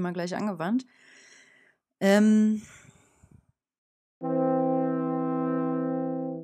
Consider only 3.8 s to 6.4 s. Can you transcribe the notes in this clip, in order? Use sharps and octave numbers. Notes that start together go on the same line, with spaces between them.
E3 C4